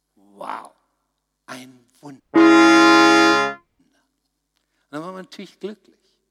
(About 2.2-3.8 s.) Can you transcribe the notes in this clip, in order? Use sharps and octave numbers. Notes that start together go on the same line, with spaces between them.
C#3 G#3 E4 F4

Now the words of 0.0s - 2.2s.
Wow, ein Wunder.